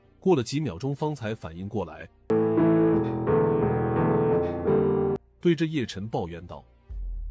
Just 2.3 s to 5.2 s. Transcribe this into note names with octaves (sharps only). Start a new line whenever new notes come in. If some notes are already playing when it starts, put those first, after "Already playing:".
Already playing: A2 E3 A3 E4
E3 A3 E4
E1
E2 D3 A3
E1
E2 D3 A3
F2
D3 G3 A#3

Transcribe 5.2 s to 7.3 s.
对着叶晨抱怨道